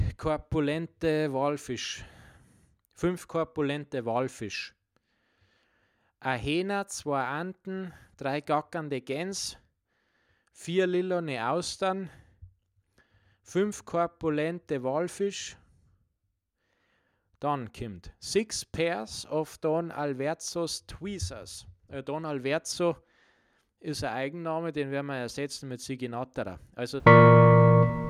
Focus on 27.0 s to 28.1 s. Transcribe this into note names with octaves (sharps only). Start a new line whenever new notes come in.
A#2 E3 A#4 D5 C#6 B6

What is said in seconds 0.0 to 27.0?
korpulente Walfisch. Fünf korpulente Walfisch. Ein Hähner, zwei Anten, drei gackernde Gäns, vier lilone Austern, fünf korpulente Walfisch. Dann kommt six pairs of Don Alverzos tweezers. Äh, Don Alverzo ist ein Eigenname, den werden wir ersetzen mit Siginatara. Also